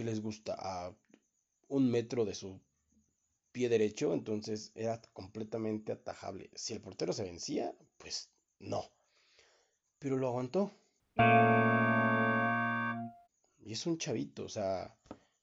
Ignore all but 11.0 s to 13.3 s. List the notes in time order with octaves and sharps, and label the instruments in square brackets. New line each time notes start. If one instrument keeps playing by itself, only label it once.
[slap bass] A#2 [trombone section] A3 C#4 A4 [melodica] D#4 C#5 D6 [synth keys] F5